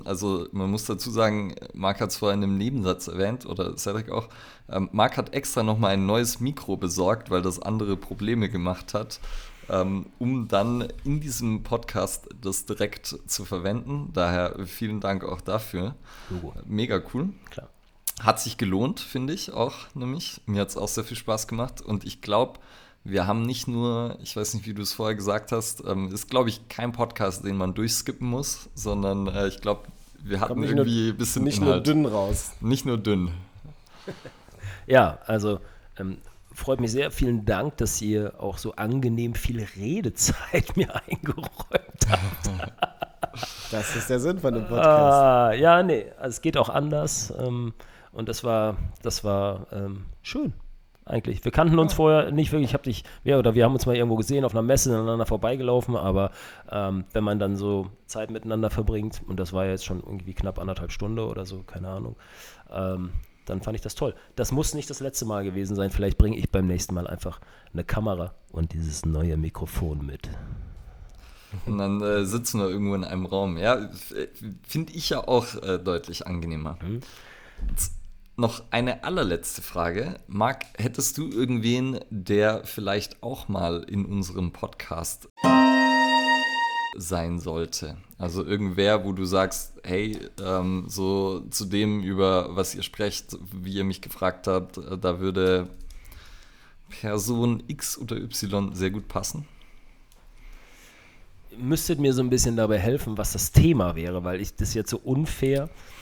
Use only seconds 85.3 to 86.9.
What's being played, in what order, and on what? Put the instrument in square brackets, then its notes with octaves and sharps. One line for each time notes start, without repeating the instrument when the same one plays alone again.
[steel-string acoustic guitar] C4 D#5 E5 [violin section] A#5